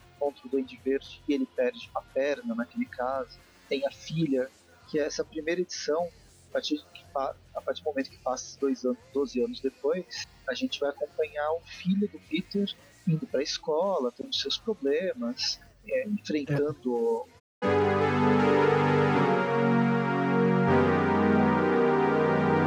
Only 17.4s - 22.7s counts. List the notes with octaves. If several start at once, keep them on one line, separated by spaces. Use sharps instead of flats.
G2 D3 G3 B3 G#4
A4
A#4
C#3 F#3 A#3
F#2 D#3 G#3 B3 G4